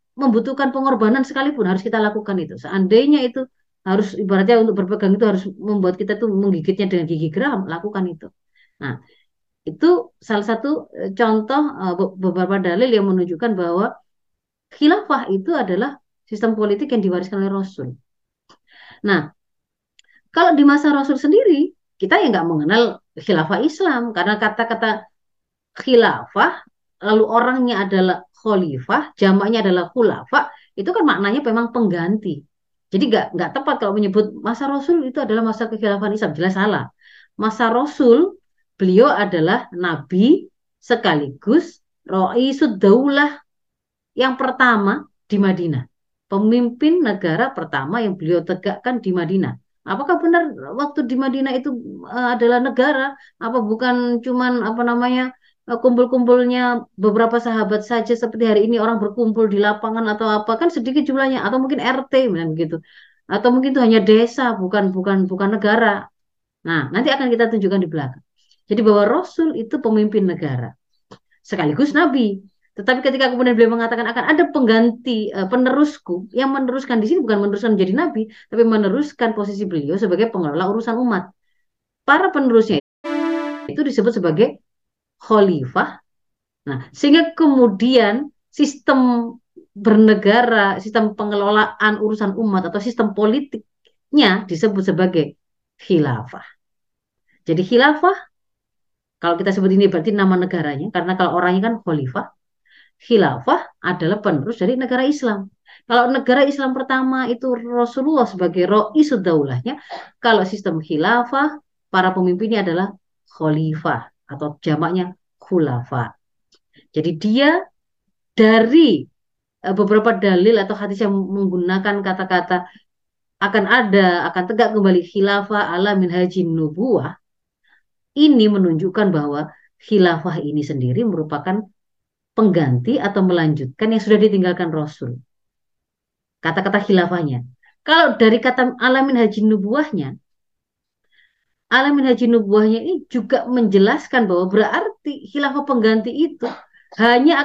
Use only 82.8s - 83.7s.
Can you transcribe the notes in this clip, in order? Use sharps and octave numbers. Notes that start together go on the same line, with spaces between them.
D4 E4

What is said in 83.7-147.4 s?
itu disebut sebagai khalifah. Nah, sehingga kemudian sistem bernegara, sistem pengelolaan urusan umat atau sistem politiknya disebut sebagai khilafah. Jadi khilafah kalau kita sebut ini berarti nama negaranya karena kalau orangnya kan khalifah khilafah adalah penerus dari negara Islam. Kalau negara Islam pertama itu Rasulullah sebagai ro'isud daulahnya, kalau sistem khilafah, para pemimpinnya adalah khalifah atau jamaknya khulafa. Jadi dia dari eh, beberapa dalil atau hadis yang menggunakan kata-kata akan ada, akan tegak kembali khilafah ala minhajin nubuah, ini menunjukkan bahwa khilafah ini sendiri merupakan pengganti atau melanjutkan yang sudah ditinggalkan Rasul. Kata-kata khilafahnya. Kalau dari kata alamin haji nubuahnya, alamin haji nubuahnya ini juga menjelaskan bahwa berarti khilafah pengganti itu hanya